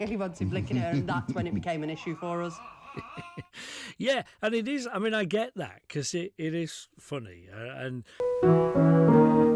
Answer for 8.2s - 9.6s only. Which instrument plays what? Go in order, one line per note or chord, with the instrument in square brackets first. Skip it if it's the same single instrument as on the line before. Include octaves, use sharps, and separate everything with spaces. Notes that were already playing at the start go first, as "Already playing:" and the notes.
Already playing: [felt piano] B4
[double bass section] E3 [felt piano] F#4
[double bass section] E3 [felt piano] C#4
[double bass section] D#3 [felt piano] A#3